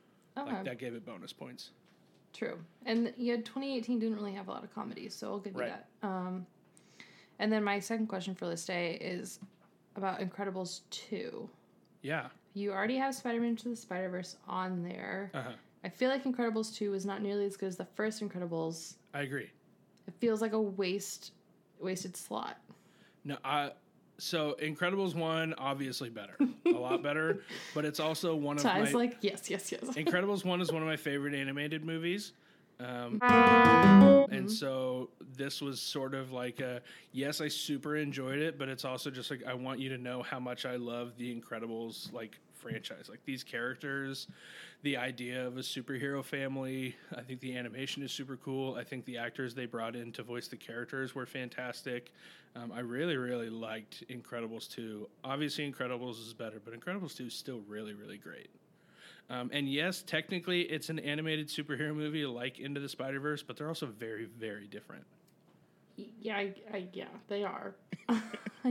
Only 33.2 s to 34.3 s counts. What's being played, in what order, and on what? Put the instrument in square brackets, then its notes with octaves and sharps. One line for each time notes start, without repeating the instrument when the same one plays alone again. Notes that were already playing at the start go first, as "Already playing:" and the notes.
Already playing: [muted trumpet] B3
[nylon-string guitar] A#3
A#3
E3
G3
C#4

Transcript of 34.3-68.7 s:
Mm-hmm. And so this was sort of like a yes, I super enjoyed it, but it's also just like I want you to know how much I love the Incredibles like franchise, like these characters, the idea of a superhero family. I think the animation is super cool. I think the actors they brought in to voice the characters were fantastic. Um, I really, really liked Incredibles two. Obviously, Incredibles is better, but Incredibles two is still really, really great. Um, and yes, technically, it's an animated superhero movie like Into the Spider Verse, but they're also very, very different. Yeah, I, I, yeah, they are. I